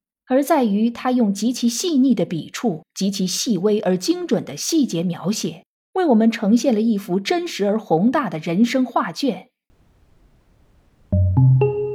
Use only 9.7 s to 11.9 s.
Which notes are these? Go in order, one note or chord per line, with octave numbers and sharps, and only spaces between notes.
F#2
C3
G#4